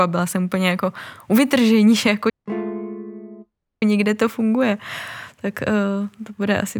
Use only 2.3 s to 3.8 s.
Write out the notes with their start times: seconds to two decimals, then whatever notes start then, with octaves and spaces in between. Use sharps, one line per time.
2.48 G#3 A3 F4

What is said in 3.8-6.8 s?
nikde to funguje. Tak uh, to bude asi